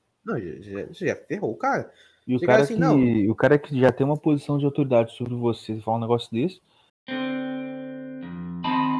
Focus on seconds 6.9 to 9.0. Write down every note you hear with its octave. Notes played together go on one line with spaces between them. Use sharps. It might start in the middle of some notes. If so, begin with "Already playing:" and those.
D3 C4
F2
D#3 C4 D#5 A5 B5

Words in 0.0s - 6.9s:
Não, já, já, já ferrou o cara. E o Chegar cara, assim, que, não. o cara que já tem uma posição de autoridade sobre você, falar um negócio desse,